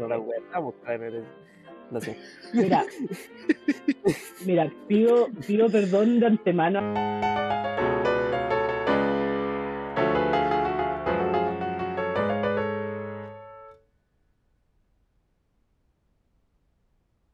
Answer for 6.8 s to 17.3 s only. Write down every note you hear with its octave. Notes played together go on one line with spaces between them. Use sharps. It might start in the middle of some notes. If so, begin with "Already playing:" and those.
Already playing: G#2 G#3
F#5 A5
F#5 A5
D5 F#5
F5 G#5
C#5 F5
C#2 B2 G#3 A4 C#5
B4 D5
C#5 F5
A4 C#5
A4 C#5
C#2 C#3 G#3 B4 D5
D2 D3 F3 A3 A4 C#5
G#4 B4
F4 G#4
F4 G#4
F#4
F4 G#4
F#2 F3 G#3 G#4 B4
F#4 A4
F4 G#4
F#4
F#4
F#4
A4 C#5
G#2 G#3 B4 D5
C#5 F5
B4 D5
A4 C#5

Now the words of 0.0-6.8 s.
la wea. No sé. Mira, mira, pido, pido perdón de antemano